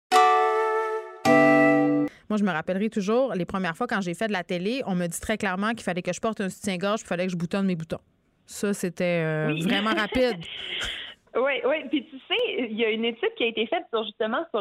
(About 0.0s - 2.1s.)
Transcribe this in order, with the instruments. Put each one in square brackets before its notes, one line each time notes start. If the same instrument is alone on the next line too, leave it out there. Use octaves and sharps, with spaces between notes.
[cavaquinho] F#4 E5 D6 [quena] A4
[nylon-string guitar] D3 B3 D4 [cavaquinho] G4 [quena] E5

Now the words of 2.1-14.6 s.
Moi, je me rappellerai toujours, les premières fois quand j'ai fait de la télé, on me dit très clairement qu'il fallait que je porte un soutien-gorge, puis il fallait que je boutonne mes boutons. Ça, c'était euh, Oui. vraiment rapide. Oui, oui. Puis tu sais, il y a une étude qui a été faite sur justement sur